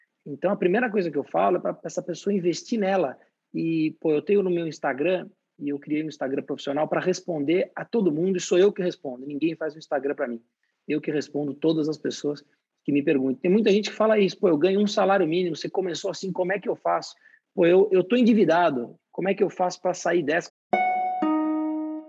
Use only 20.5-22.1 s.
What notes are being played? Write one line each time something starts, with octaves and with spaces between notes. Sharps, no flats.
F#5
D#4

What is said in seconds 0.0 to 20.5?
Então, a primeira coisa que eu falo é para essa pessoa investir nela. E, pô, eu tenho no meu Instagram, e eu criei um Instagram profissional para responder a todo mundo, e sou eu que respondo, ninguém faz o Instagram para mim. Eu que respondo todas as pessoas que me perguntam. Tem muita gente que fala isso, pô, eu ganho um salário mínimo, você começou assim, como é que eu faço? pô, eu estou endividado, como é que eu faço para sair dessa?